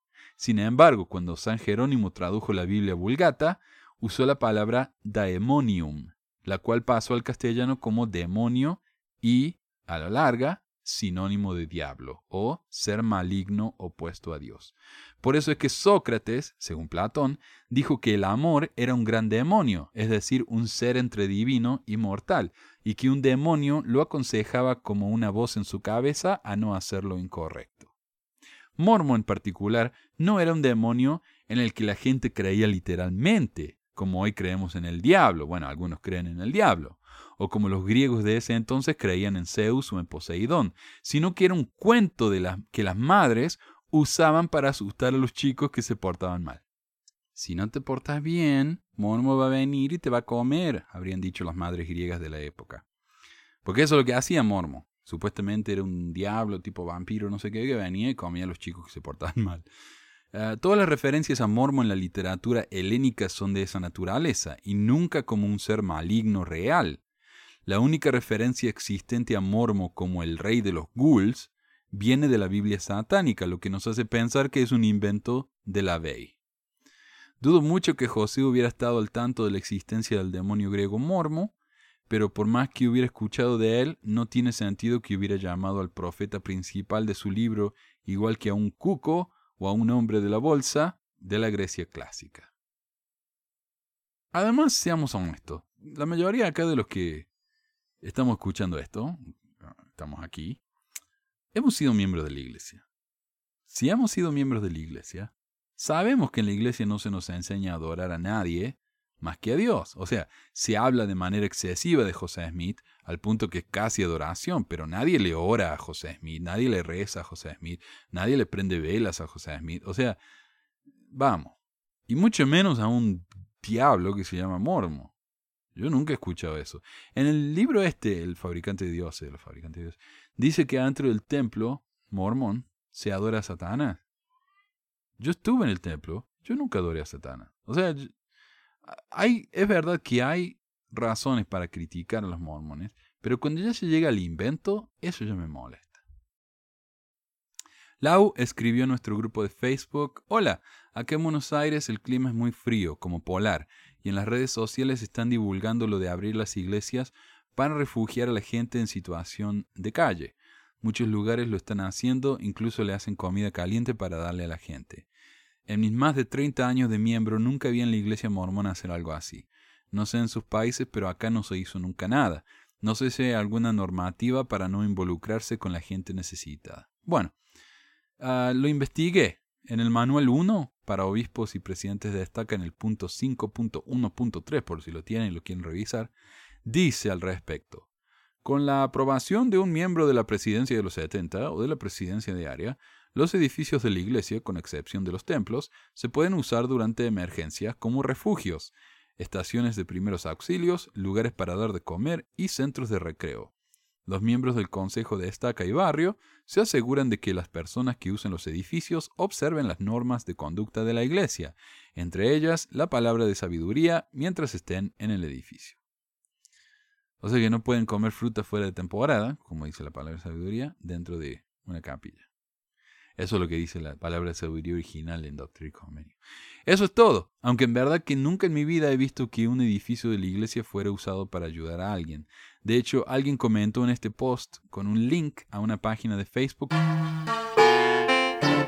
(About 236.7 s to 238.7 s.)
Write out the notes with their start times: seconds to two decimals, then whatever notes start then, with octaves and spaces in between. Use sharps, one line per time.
236.71 D#3
237.27 A3
237.57 B2 A#3 F4 A4 A#4 G#5
238.08 C4
238.41 E2 C#3 F3 A4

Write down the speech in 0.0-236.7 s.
Sin embargo, cuando San Jerónimo tradujo la Biblia vulgata, usó la palabra daemonium, la cual pasó al castellano como demonio y, a la larga, sinónimo de diablo o ser maligno opuesto a Dios. Por eso es que Sócrates, según Platón, dijo que el amor era un gran demonio, es decir, un ser entre divino y mortal, y que un demonio lo aconsejaba como una voz en su cabeza a no hacer lo incorrecto. Mormo en particular no era un demonio en el que la gente creía literalmente, como hoy creemos en el diablo. Bueno, algunos creen en el diablo o como los griegos de ese entonces creían en Zeus o en Poseidón, sino que era un cuento de que las madres usaban para asustar a los chicos que se portaban mal. Si no te portas bien, Mormo va a venir y te va a comer, habrían dicho las madres griegas de la época. Porque eso es lo que hacía Mormo. Supuestamente era un diablo tipo vampiro, no sé qué, que venía y comía a los chicos que se portaban mal. Eh, todas las referencias a Mormo en la literatura helénica son de esa naturaleza, y nunca como un ser maligno real. La única referencia existente a Mormo como el rey de los ghouls viene de la Biblia satánica, lo que nos hace pensar que es un invento de la Bey. Dudo mucho que José hubiera estado al tanto de la existencia del demonio griego Mormo, pero por más que hubiera escuchado de él, no tiene sentido que hubiera llamado al profeta principal de su libro igual que a un cuco o a un hombre de la bolsa de la Grecia clásica. Además, seamos honestos, la mayoría acá de los que estamos escuchando esto, estamos aquí, hemos sido miembros de la iglesia. Si hemos sido miembros de la iglesia, sabemos que en la iglesia no se nos enseña a adorar a nadie más que a Dios. O sea, se habla de manera excesiva de José Smith al punto que es casi adoración, pero nadie le ora a José Smith, nadie le reza a José Smith, nadie le prende velas a José Smith. O sea, vamos. Y mucho menos a un diablo que se llama Mormo. Yo nunca he escuchado eso. En el libro este, El fabricante de dioses, el fabricante de dioses, dice que dentro del templo mormón se adora a Satanás. Yo estuve en el templo, yo nunca adoré a Satanás. O sea, hay, es verdad que hay razones para criticar a los mormones, pero cuando ya se llega al invento, eso ya me molesta. Lau escribió en nuestro grupo de Facebook, Hola, acá en Buenos Aires el clima es muy frío, como polar, y en las redes sociales están divulgando lo de abrir las iglesias para refugiar a la gente en situación de calle. Muchos lugares lo están haciendo, incluso le hacen comida caliente para darle a la gente. En mis más de 30 años de miembro nunca vi en la iglesia mormona hacer algo así. No sé en sus países, pero acá no se hizo nunca nada. No sé si hay alguna normativa para no involucrarse con la gente necesitada. Bueno, Ah, lo investigué. En el manual 1 para obispos y presidentes destaca en el punto 5.1.3, por si lo tienen y lo quieren revisar, dice al respecto. Con la aprobación de un miembro de la presidencia de los 70 o de la presidencia diaria, los edificios de la iglesia, con excepción de los templos, se pueden usar durante emergencias como refugios, estaciones de primeros auxilios, lugares para dar de comer y centros de recreo. Los miembros del Consejo de Estaca y Barrio se aseguran de que las personas que usen los edificios observen las normas de conducta de la Iglesia, entre ellas la palabra de sabiduría, mientras estén en el edificio. O sea que no pueden comer fruta fuera de temporada, como dice la palabra de sabiduría, dentro de una capilla. Eso es lo que dice la palabra sabiduría original en Doctrine y Convenio. Eso es todo, aunque en verdad que nunca en mi vida he visto que un edificio de la iglesia fuera usado para ayudar a alguien. De hecho, alguien comentó en este post con un link a una página de Facebook